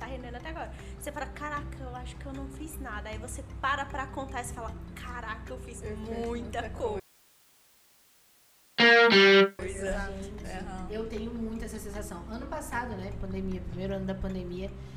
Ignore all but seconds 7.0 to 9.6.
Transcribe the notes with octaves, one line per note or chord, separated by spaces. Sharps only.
A#3
G3